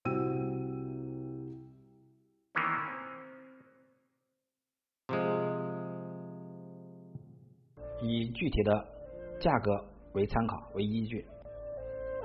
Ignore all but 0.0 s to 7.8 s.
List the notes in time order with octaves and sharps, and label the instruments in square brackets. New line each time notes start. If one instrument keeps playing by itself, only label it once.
[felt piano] C2 C3 F#4 G5 E6 D#7
[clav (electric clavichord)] D#3 E3 A#3 B3 C#4
C4
C3 F3 G#3